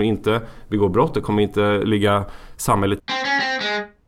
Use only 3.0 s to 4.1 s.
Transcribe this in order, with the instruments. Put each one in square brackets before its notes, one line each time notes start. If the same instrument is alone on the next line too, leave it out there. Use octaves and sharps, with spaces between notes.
[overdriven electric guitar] C4
C#4
C4
G#3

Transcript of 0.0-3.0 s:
inte begå brott, jag kommer inte ligga samhället